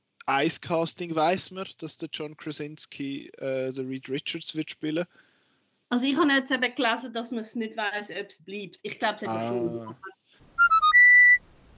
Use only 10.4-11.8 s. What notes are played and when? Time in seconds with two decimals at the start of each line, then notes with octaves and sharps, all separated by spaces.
10.59 F6
10.70 E6
10.82 D#6
10.93 B6